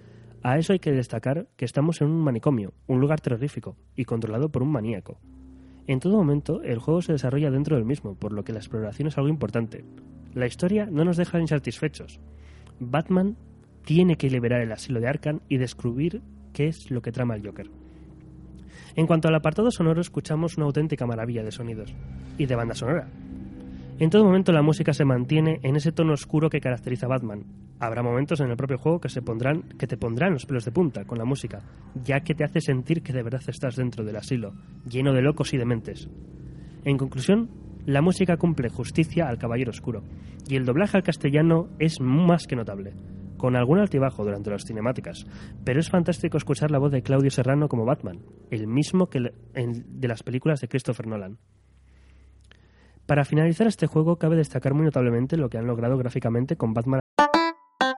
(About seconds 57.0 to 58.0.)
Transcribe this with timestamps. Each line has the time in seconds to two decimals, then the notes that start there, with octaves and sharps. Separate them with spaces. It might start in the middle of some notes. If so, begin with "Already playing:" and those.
57.19 D4
57.34 E4
57.81 C4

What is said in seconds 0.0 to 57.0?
A eso hay que destacar que estamos en un manicomio, un lugar terrorífico y controlado por un maníaco. En todo momento, el juego se desarrolla dentro del mismo, por lo que la exploración es algo importante. La historia no nos deja insatisfechos. Batman tiene que liberar el asilo de Arkham y descubrir qué es lo que trama el Joker. En cuanto al apartado sonoro, escuchamos una auténtica maravilla de sonidos y de banda sonora. En todo momento la música se mantiene en ese tono oscuro que caracteriza a Batman. Habrá momentos en el propio juego que, se pondrán, que te pondrán los pelos de punta con la música, ya que te hace sentir que de verdad estás dentro del asilo, lleno de locos y dementes. En conclusión, la música cumple justicia al Caballero Oscuro, y el doblaje al castellano es más que notable con algún altibajo durante las cinemáticas, pero es fantástico escuchar la voz de Claudio Serrano como Batman, el mismo que de las películas de Christopher Nolan. Para finalizar este juego cabe destacar muy notablemente lo que han logrado gráficamente con Batman